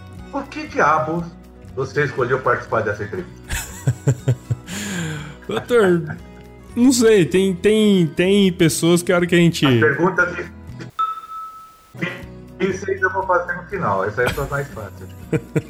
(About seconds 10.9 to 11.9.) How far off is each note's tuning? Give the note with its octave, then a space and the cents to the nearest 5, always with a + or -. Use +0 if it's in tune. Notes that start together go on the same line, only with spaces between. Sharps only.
E6 -20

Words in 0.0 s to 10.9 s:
por que diabos você escolheu participar dessa entrevista? Doutor, não sei, tem, tem, tem pessoas que a hora que a gente. A pergunta